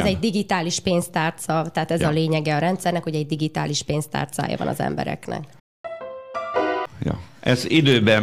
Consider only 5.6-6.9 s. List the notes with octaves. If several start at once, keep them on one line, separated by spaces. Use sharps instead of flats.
E5
C5
E5 D6 F6
D#4 F#4 G4 B4 D#5 F5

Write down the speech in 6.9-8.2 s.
Ja. Ez időben